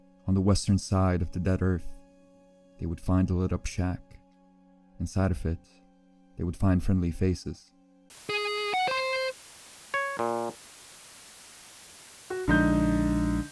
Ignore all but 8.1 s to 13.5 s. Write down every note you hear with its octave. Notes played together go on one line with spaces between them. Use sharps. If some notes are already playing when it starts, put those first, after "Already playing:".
G#4
F#5
C5 C6
C#5
A#2
F#4
A#1 D3 F3 G#3 D#4 G6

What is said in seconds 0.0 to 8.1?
on the western side of the dead earth, they would find a lit up shack. Inside of it, they would find friendly faces.